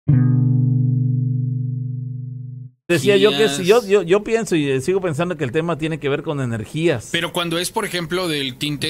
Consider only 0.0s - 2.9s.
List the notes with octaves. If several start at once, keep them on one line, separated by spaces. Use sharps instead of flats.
B2 D3